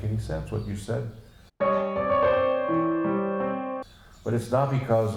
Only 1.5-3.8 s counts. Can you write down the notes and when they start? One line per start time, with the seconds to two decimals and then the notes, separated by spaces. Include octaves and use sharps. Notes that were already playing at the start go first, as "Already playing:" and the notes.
1.60 G3 C#5 D#5
1.96 C4 D5
2.09 C#5
2.23 C5 D5
2.33 C4
2.68 E3
3.04 G3
3.40 C4